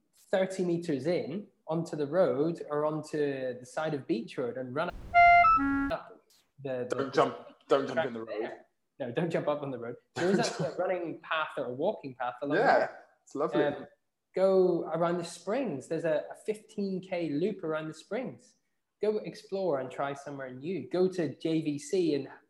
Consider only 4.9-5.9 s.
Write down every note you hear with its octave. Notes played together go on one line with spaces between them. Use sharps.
F5
E6
C#4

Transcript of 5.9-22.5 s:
up the. the don't jump, don't jump in the road. There. No, don't jump up on the road. There is actually a running path or a walking path along Yeah, there. it's lovely. Um, go around the springs. There's a, a 15k loop around the springs. Go explore and try somewhere new. Go to JVC and